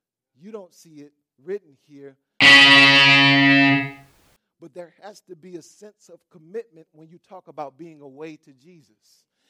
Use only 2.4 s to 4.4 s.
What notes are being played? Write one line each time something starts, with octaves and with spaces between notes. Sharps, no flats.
C#3 C#4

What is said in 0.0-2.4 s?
You don't see it written here,